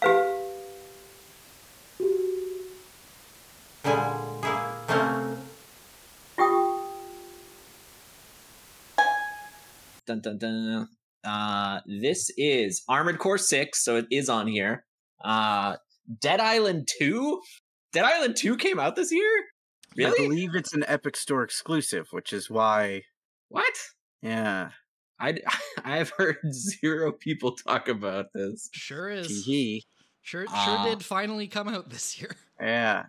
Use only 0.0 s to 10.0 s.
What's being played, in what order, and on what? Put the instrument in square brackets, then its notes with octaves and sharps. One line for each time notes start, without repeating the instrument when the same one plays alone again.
[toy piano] G4 B4 F5
[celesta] F#4 G4
[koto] A#2 D3 G3 G#3 G#5
A#3 E4 G#4
C3 A3 A#3 C4 C#4 A#4
[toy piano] F4 G4 G5 D#6
[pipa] G#5